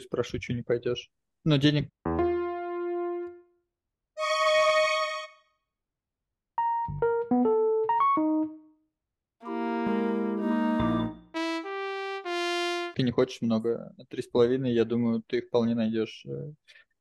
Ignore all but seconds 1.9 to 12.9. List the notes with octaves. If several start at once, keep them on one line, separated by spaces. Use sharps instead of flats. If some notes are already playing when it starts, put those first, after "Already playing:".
E2
F4
D#5 C#6
A#5
G1
A#4
B3
A4
A#5
C#6
D#4
A#3 E4 G4
G#3 A#4
A#3 D#4
A#1 E4 D6
E4
G4
F4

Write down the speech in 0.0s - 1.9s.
и спрошу, что не пойдешь? Но денег